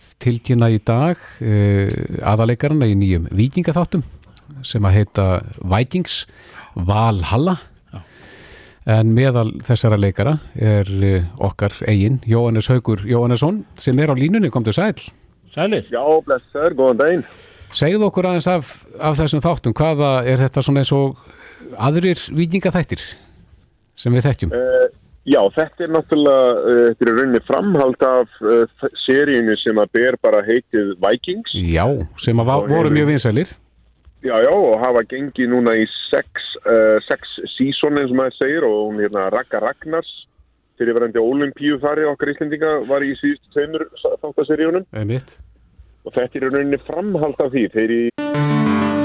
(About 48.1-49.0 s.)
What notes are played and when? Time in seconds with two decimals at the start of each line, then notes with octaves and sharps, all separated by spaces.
48.18 D4
48.34 D3
48.50 A3
48.66 G2
48.81 D4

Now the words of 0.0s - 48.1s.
tilkynna í dag uh, aðaleikarana í nýjum vikingatháttum sem að heita Vikings Valhalla. Já. en meðal þessara leikara er uh, okkar eigin Jóhannes Haugur Jóhannesson sem er á línunni, kom til sæl. Sælir. Já, blessur, góðan daginn Segð okkur aðeins af, af þessum þáttum, hvaða er þetta svona eins og aðrir vikingathættir sem við þekkjum? Uh, já, þetta er náttúrulega, uh, þetta er rauninni framhald af uh, seríinu sem að ber bara heitið Vikings. Já, sem að voru mjög vinsælir. Já, já, og hafa gengið núna í sex, sex sísónin sem maður segir og hún hérna Raka Ragnars fyrir verðandi olimpíu þar í okkar Íslendinga var í síðustu tveimur þáttaseríunum. Einmitt og þetta er í rauninni framhald af því þeir,